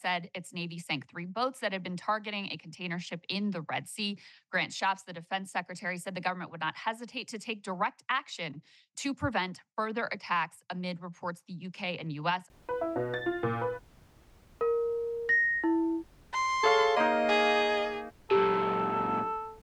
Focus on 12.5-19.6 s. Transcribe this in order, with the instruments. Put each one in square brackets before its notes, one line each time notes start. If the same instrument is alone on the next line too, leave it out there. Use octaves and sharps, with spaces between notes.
[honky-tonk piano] B4
E4
B2
A6
F4
A#2
B4
[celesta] A#4
A#6
E4
[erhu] C6
[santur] G#4 C#5 F5 [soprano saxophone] A4
[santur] A#3 D#4 [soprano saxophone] D#5
[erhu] G#4
[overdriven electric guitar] F#2 A#2 [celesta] G4 [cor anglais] A4